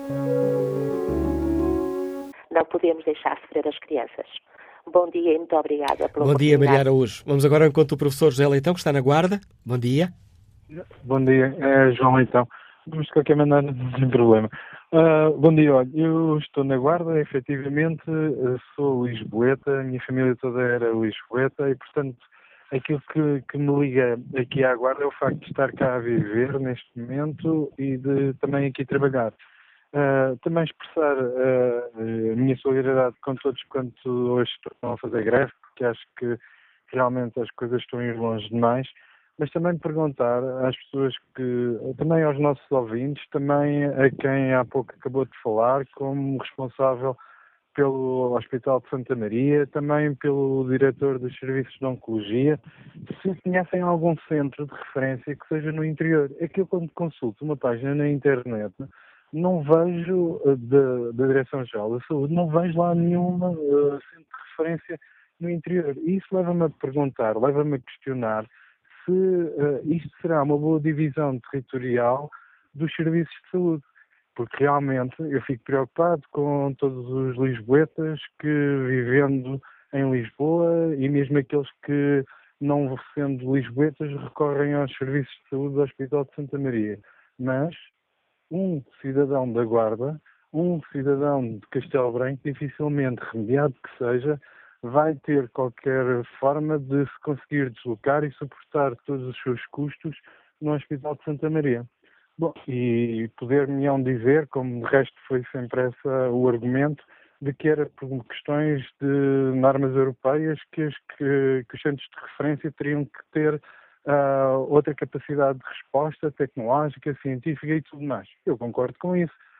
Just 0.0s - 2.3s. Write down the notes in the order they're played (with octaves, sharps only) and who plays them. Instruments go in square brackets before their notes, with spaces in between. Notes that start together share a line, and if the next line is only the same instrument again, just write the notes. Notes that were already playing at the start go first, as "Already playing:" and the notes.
Already playing: [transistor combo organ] C#4
[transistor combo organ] C#3 [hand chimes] C#5
[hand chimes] B4
[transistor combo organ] G3 [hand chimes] A4
[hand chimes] G4
[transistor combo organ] C#4 [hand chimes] A4
[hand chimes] F#4
[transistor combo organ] D2 [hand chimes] E4
[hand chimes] D4
[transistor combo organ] C#4 [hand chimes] E4
[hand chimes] F#4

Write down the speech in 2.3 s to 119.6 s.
Não podemos deixar sofrer as crianças. Bom dia e muito obrigada pela Bom dia, Maria Araújo. Vamos agora encontro do professor José Leitão, que está na guarda. Bom dia. Bom dia, é João Leitão. Mas de qualquer maneira, sem problema. Uh, bom dia, olha, eu estou na Guarda, efetivamente, sou lisboeta, a minha família toda era lisboeta e, portanto, aquilo que, que, me liga aqui à Guarda é o facto de estar cá a viver neste momento e de também aqui trabalhar. Uh, também expressar uh, a minha solidariedade com todos quanto hoje estão a fazer greve, porque acho que realmente as coisas estão a ir longe demais mas também perguntar às pessoas que, também aos nossos ouvintes, também a quem há pouco acabou de falar, como responsável pelo Hospital de Santa Maria, também pelo diretor dos serviços de oncologia, se conhecem algum centro de referência que seja no interior. É que eu quando consulto uma página na internet, não vejo da, da Direção-Geral da Saúde, não vejo lá nenhum uh, centro de referência no interior. E isso leva-me a perguntar, leva-me a questionar se uh, isto será uma boa divisão territorial dos serviços de saúde. Porque realmente eu fico preocupado com todos os lisboetas que, vivendo em Lisboa, e mesmo aqueles que, não sendo lisboetas, recorrem aos serviços de saúde do Hospital de Santa Maria. Mas um cidadão da Guarda, um cidadão de Castelo Branco, dificilmente, remediado que seja, vai ter qualquer forma de se conseguir deslocar e suportar todos os seus custos no Hospital de Santa Maria. Bom, e poder-me dizer, como de resto foi sempre essa o argumento, de que era por questões de normas europeias que, as, que, que os centros de referência teriam que ter uh, outra capacidade de resposta tecnológica, científica e tudo mais. Eu concordo com isso.